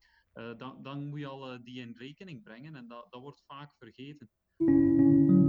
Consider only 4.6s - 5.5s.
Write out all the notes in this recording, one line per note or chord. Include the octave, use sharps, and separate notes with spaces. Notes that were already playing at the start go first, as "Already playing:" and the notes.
Already playing: E4
C#4
C#4
F#3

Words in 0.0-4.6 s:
dan, dan moet je al die in rekening brengen en dat, dat wordt vaak vergeten.